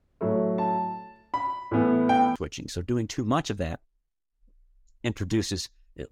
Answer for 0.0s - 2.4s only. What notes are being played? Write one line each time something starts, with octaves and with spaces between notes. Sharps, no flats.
A2 F#3 A3
A5
B5
A2 E3 B3
G5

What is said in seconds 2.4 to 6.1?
switching. So doing too much of that introduces at